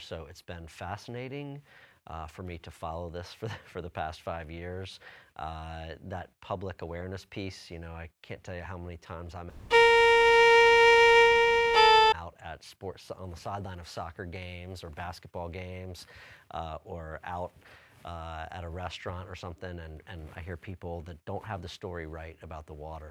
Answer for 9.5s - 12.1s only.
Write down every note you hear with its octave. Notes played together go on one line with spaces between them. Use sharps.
A#4
A4